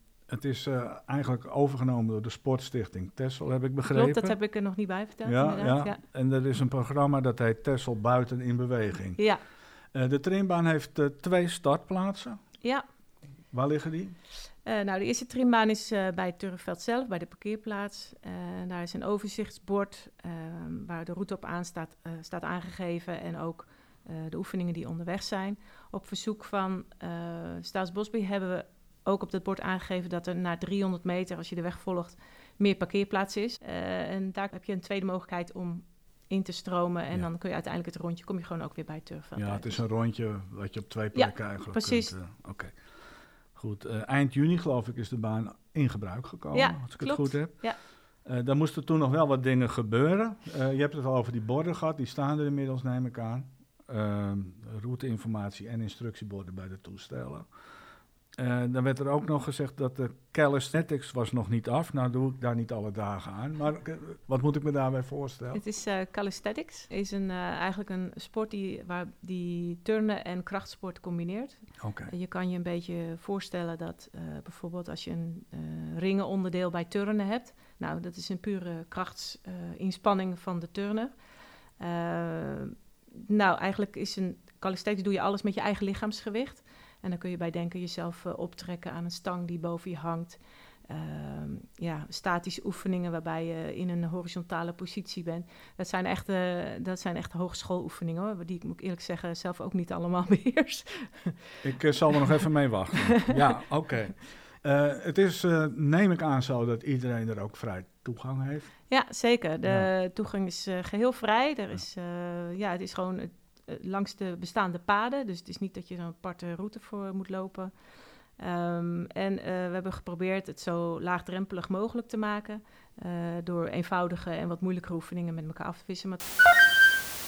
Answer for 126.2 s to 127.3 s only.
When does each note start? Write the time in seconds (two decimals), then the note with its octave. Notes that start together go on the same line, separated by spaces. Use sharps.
126.39 F#6
126.46 F5
126.52 A#6
126.59 G6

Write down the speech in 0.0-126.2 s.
het is uh, eigenlijk overgenomen door de Sportstichting Tessel, heb ik begrepen. Klopt, dat heb ik er nog niet bij verteld. Ja, ja. ja. en er is een programma dat heet Tessel Buiten in Beweging. Ja. Uh, de trimbaan heeft twee startplaatsen. Ja. Waar liggen die? nou, de eerste trimbaan is bij het Turfveld zelf, bij de parkeerplaats. daar is een overzichtsbord ehm, waar de route op aan staat, staat aangegeven en ook de oefeningen die onderweg zijn. Op verzoek van Staatsbosbeheer hebben we ook op dat bord aangegeven dat er na 300 meter, als je de weg volgt, meer parkeerplaats is. Uh, en daar heb je een tweede mogelijkheid om in te stromen. En ja. dan kun je uiteindelijk het rondje, kom je gewoon ook weer bij het turfveld. Ja, het is een rondje wat je op twee plekken ja, eigenlijk precies. kunt. Oké. Okay. Goed, eind juni geloof ik is de baan in gebruik gekomen, ja, als ik klopt. het goed heb. Ja. Uh, dan moesten toen nog wel wat dingen gebeuren. Uh, je hebt het al over die borden gehad, die staan er inmiddels, neem ik aan uh, routeinformatie en instructieborden bij de toestellen. Uh, dan werd er ook nog gezegd dat de calisthenics was nog niet af. Nou doe ik daar niet alle dagen aan. Maar wat moet ik me daarbij voorstellen? Het is uh, calisthenics. is een, eigenlijk een sport die, waar, die turnen en krachtsport combineert. Okay. Je kan je een beetje voorstellen dat bijvoorbeeld als je een ringenonderdeel bij turnen hebt. Nou, dat is een pure krachtsinspanning van de turner nou, eigenlijk is een calisthenics doe je alles met je eigen lichaamsgewicht. En dan kun je bij denken jezelf uh, optrekken aan een stang die boven je hangt. Uh, ja, statische oefeningen waarbij je in een horizontale positie bent. Dat zijn echt, uh, dat zijn echt hogeschooloefeningen hoor, die ik moet eerlijk zeggen zelf ook niet allemaal beheers. Ik uh, zal er nog even mee wachten. ja, oké. Okay. het is, neem ik aan zo, dat iedereen er ook vrij toegang heeft. Ja, zeker. De ja. toegang is geheel vrij. Er is, ja, het is gewoon langs de bestaande paden. Dus het is niet dat je een aparte route voor moet lopen. Um, en uh, we hebben geprobeerd het zo laagdrempelig mogelijk te maken. Uh, door eenvoudige en wat moeilijke oefeningen met elkaar af te wisselen. Maar